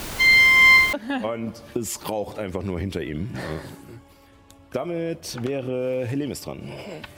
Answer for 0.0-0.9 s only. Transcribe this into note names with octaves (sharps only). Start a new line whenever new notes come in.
C6